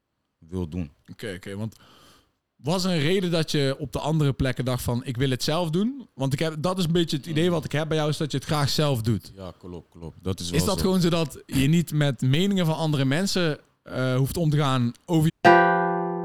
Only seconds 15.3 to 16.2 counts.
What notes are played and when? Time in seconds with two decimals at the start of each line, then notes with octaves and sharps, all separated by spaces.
15.45 F3 G4 B4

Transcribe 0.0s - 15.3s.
wil doen. Oké, oké. Want was er een reden dat je op de andere plekken dacht van ik wil het zelf doen? Want ik heb, dat is een beetje het idee wat ik heb bij jou, is dat je het graag zelf doet. Ja, klopt, klopt. Dat is wel Is dat zo. gewoon zodat je niet met meningen van andere mensen eh, hoeft om te gaan over